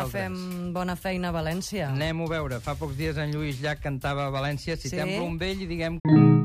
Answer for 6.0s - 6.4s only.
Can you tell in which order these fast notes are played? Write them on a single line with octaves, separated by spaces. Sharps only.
D#3 D#4 B2 G#3